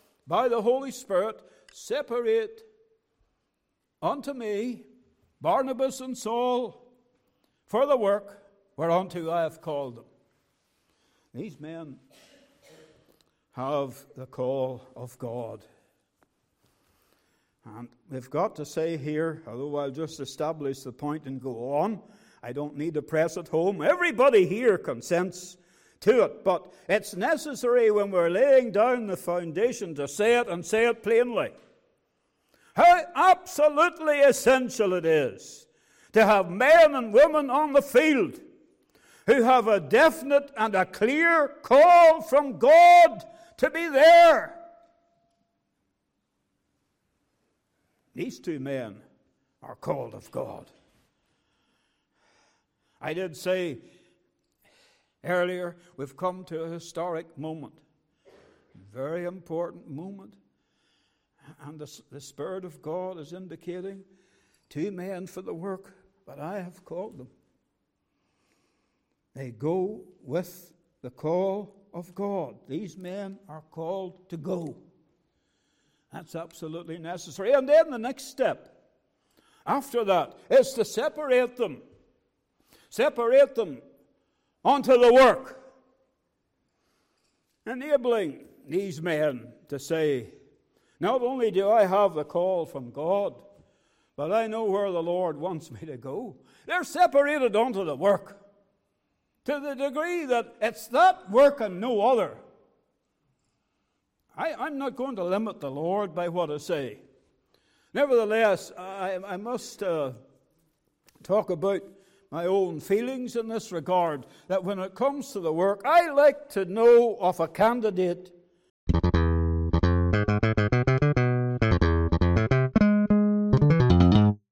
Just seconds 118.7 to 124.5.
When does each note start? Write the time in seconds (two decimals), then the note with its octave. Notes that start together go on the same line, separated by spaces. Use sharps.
118.89 F2
118.94 E2
119.03 F2
119.14 E2
119.73 E2
119.83 F2
120.13 G#2
120.28 G#2
120.43 A2
120.57 G#2
120.72 B2
120.87 C3
121.02 D3
121.16 B2
121.62 A2
121.71 F2
121.81 E2
122.12 E2
122.21 F2
122.36 A2
122.51 C3
122.76 A3
122.81 G#3
123.10 G#3
123.53 C3
123.62 D3
123.70 E3
123.80 B2
123.90 F2
124.00 F2
124.15 G#2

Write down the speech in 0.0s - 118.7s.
by the Holy Spirit separate unto me Barnabas and Saul for the work whereunto I have called them. These men have the call of God. And we've got to say here, although I'll just establish the point and go on, I don't need to press it home. Everybody here consents to it. But it's necessary when we're laying down the foundation to say it and say it plainly. How absolutely essential it is to have men and women on the field who have a definite and a clear call from God to be there. These two men are called of God. I did say earlier, we've come to a historic moment, very important moment. And the, the Spirit of God is indicating two men for the work that I have called them. They go with the call of God. These men are called to go. That's absolutely necessary. And then the next step after that is to separate them. Separate them onto the work. Enabling these men to say, Not only do I have the call from God, but I know where the Lord wants me to go. They're separated onto the work to the degree that it's that work and no other. I, am not going to limit the Lord by what I say. Nevertheless, I, I must uh, talk about my own feelings in this regard that when it comes to the work, I like to know of a candidate,